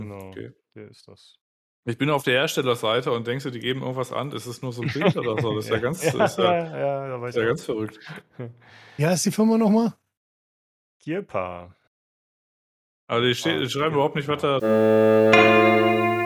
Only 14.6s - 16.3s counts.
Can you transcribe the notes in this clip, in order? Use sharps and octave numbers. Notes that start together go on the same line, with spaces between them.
A2
F4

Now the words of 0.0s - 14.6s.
Genau. Okay. Der ist das. Ich bin auf der Herstellerseite und denkst du, die geben irgendwas an. Ist es nur so ein Bild oder so? Das ist ja ganz, ja, ist ja, ja, ja, ist ja ganz verrückt. Wie heißt die Firma nochmal? Kirpa. Aber die, steht, Ah, die schreiben okay. überhaupt nicht, was da